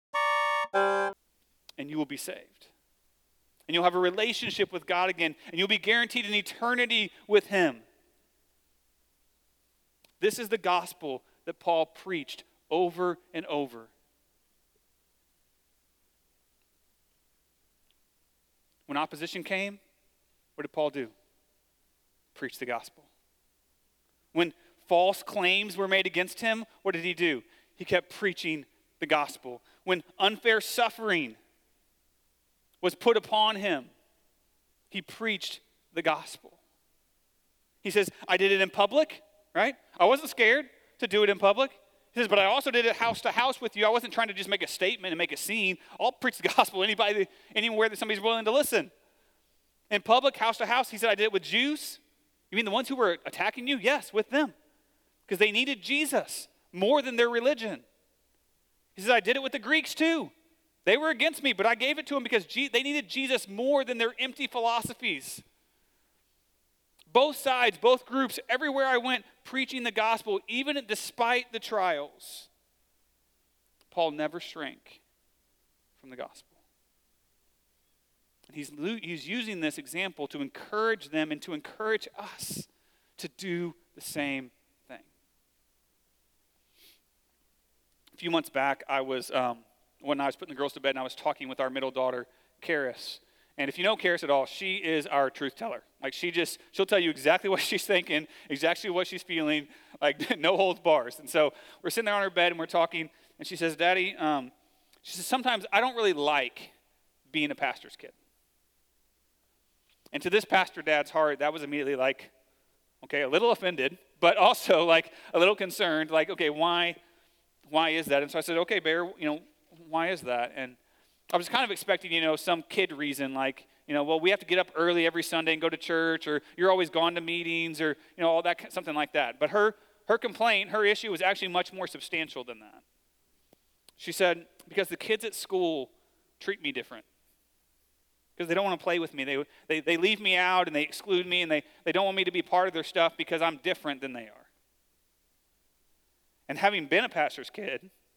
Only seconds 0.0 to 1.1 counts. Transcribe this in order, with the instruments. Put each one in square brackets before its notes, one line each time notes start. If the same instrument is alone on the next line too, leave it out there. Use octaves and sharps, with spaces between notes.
[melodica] D5 A#5 C#6
[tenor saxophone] G3 [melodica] C5 G5 G#5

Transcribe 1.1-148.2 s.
And you will be saved. And you'll have a relationship with God again, and you'll be guaranteed an eternity with Him. This is the gospel that Paul preached over and over. When opposition came, what did Paul do? Preach the gospel. When false claims were made against him, what did he do? He kept preaching the gospel. When unfair suffering was put upon him, he preached the gospel. He says, I did it in public, right? I wasn't scared to do it in public. He says, but I also did it house to house with you. I wasn't trying to just make a statement and make a scene. I'll preach the gospel anybody, anywhere that somebody's willing to listen. In public, house to house, he said, I did it with Jews. You mean the ones who were attacking you? Yes, with them because they needed Jesus more than their religion. He says, I did it with the Greeks too. They were against me, but I gave it to them because they needed Jesus more than their empty philosophies. Both sides, both groups, everywhere I went preaching the gospel, even despite the trials, Paul never shrank from the gospel. And he's, he's using this example to encourage them and to encourage us to do the same thing. A few months back, I was, um, when I was putting the girls to bed, and I was talking with our middle daughter, Karis. And if you know Karis at all, she is our truth teller. Like she just, she'll tell you exactly what she's thinking, exactly what she's feeling, like no holds bars. And so we're sitting there on her bed and we're talking, and she says, Daddy, um, she says, sometimes I don't really like being a pastor's kid. And to this pastor dad's heart, that was immediately like, okay, a little offended, but also like a little concerned, like, okay, why, why is that? And so I said, okay, Bear, you know, why is that? And I was kind of expecting, you know, some kid reason like, you know, well, we have to get up early every Sunday and go to church, or you're always gone to meetings, or, you know, all that, something like that. But her, her complaint, her issue was actually much more substantial than that. She said, because the kids at school treat me different. Because they don't want to play with me. They, they, they leave me out and they exclude me and they, they don't want me to be part of their stuff because I'm different than they are. And having been a pastor's kid,